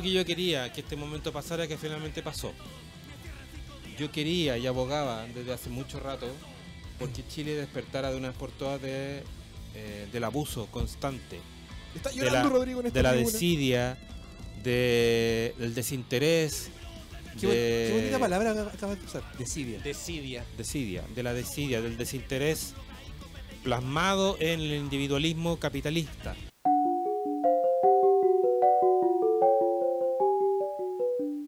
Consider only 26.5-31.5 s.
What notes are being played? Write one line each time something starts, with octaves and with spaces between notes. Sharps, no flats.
D4 F#5
F4
G#4
D4
C5 F5
C5
G4 F#5
G4
F#4
B4
D5 F#5
F#4
F4
A4
C#5 G5
F4
C5
C5
G4 G#5
G4
D5
F#4
B4
D4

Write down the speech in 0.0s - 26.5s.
que yo quería que este momento pasara que finalmente pasó. yo quería y abogaba desde hace mucho rato porque Chile despertara de una vez por todas de, eh, del abuso constante, Está de llorando la, Rodrigo en esta de la tribuna. desidia, de, del desinterés, Qué, de- qué bonita palabra acabas de usar. Desidia. Desidia. desidia, de la desidia, del desinterés plasmado en el individualismo capitalista